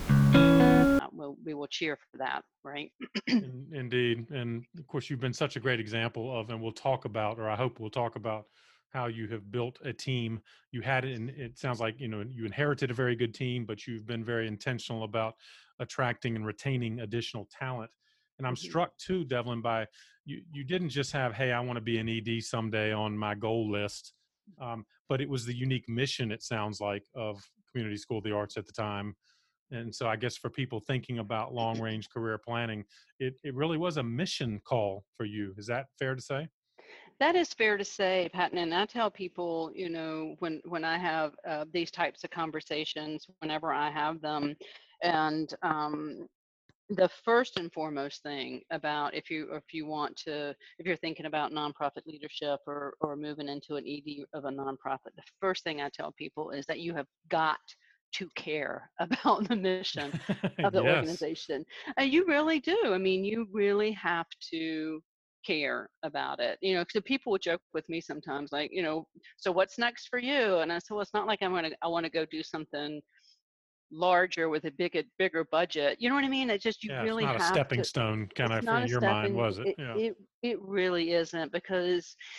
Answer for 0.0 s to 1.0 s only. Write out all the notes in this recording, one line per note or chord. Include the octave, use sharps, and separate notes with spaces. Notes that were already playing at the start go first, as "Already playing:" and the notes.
C#2
E3 C#4
B3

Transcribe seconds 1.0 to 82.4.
I will we will cheer for that right? Indeed and of course you've been such a great example of and we'll talk about or i hope we'll talk about how you have built a team. You had it and it sounds like you know you inherited a very good team but you've been very intentional about attracting and retaining additional talent. And i'm mm-hmm. struck too devlin by you you didn't just have hey i want to be an ed someday on my goal list um, but it was the unique mission it sounds like of community school of the arts at the time. And so i guess for people thinking about long range career planning it, it really was a mission call for you. Is that fair to say? That is fair to say patton and i tell people you know when when i have uh, these types of conversations whenever i have them. And um, the first and foremost thing about if you if you want to if you're thinking about nonprofit leadership or or moving into an ed of a nonprofit the first thing i tell people is that you have got to care about the mission of the yes. organization and you really do i mean you really have to care about it you know because people would joke with me sometimes like you know so what's next for you and i said well it's not like i'm gonna i want to go do something larger with a bigger bigger budget. You know what I mean? It's just you yeah, really it's not have a stepping to, stone kind of in your mind, was it? It, yeah. it? it really isn't because